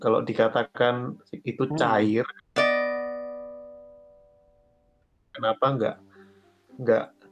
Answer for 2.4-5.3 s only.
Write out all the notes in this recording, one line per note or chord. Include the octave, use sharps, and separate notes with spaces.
B3 D5 D#5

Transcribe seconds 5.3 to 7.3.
kenapa enggak enggak